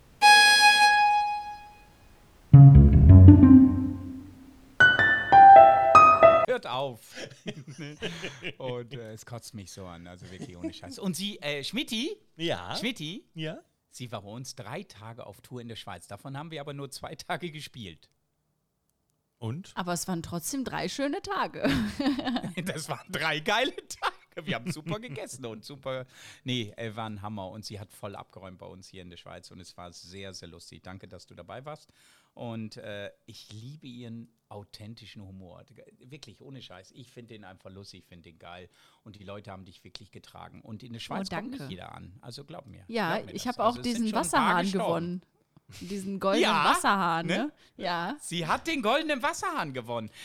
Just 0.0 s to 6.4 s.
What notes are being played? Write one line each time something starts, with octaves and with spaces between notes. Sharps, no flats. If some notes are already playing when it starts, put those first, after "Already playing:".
G#5
C#3
C#2
D#1
F#2
D4
C4
F#6
A6
G5
E5
D#6
E5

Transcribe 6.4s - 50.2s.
Hört auf. Und äh, es kotzt mich so an, also wirklich ohne Scheiß. Und sie, äh, Schmidti, Ja. Schmidti, Ja. Sie war bei uns drei Tage auf Tour in der Schweiz. Davon haben wir aber nur zwei Tage gespielt. Und? Aber es waren trotzdem drei schöne Tage. Das waren drei geile Tage. Wir haben super gegessen und super. Nee, äh, war ein Hammer. Und sie hat voll abgeräumt bei uns hier in der Schweiz. Und es war sehr, sehr lustig. Danke, dass du dabei warst. Und äh, ich liebe ihren authentischen Humor. Wirklich, ohne Scheiß. Ich finde den einfach lustig, ich finde den geil. Und die Leute haben dich wirklich getragen. Und in der Schweiz kommt danke. nicht jeder an. Also glaub mir. Ja, glaub mir ich habe auch Also diesen Wasserhahn gewonnen. Diesen goldenen Ja, Wasserhahn, ne? ne? Ja. Sie hat den goldenen Wasserhahn gewonnen.